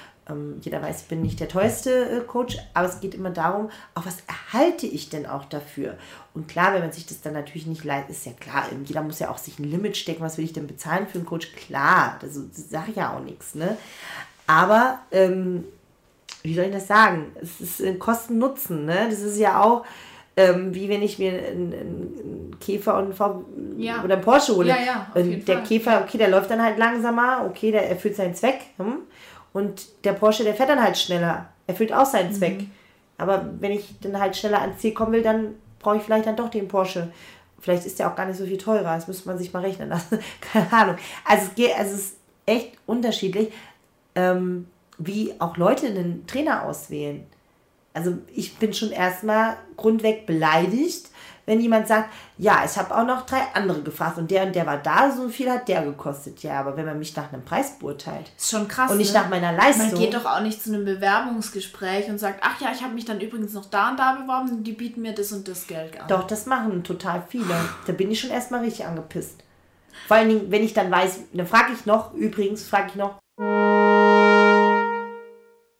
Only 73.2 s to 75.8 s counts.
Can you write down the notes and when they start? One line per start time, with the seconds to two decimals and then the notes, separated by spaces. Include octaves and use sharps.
73.41 G#3 A#4